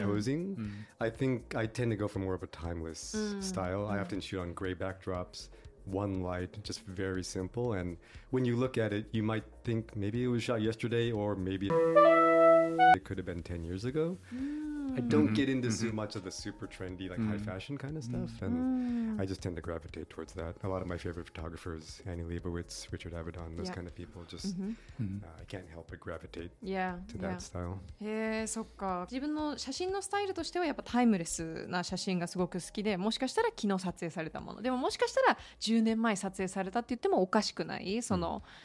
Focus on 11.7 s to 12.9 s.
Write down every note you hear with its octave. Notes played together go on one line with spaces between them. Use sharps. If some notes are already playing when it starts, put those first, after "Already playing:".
Already playing: E3
D5
E5
F#5